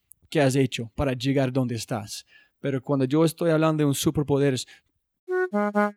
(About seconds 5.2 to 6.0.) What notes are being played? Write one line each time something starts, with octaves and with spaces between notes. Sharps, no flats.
F#4
G#3
G#3